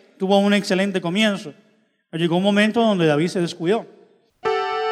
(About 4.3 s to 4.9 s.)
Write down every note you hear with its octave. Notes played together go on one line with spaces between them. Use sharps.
G4 A4 F#5